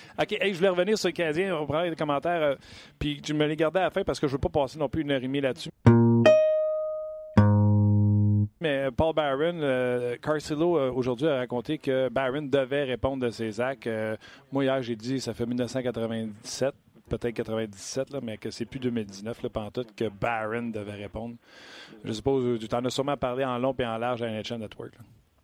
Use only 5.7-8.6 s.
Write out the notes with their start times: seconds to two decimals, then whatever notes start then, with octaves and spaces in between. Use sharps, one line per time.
5.86 A#2
6.26 D#5
7.37 G#2